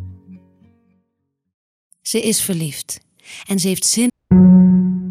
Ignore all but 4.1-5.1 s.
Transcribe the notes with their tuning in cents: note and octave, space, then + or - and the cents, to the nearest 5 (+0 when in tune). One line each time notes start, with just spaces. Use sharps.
F#3 -20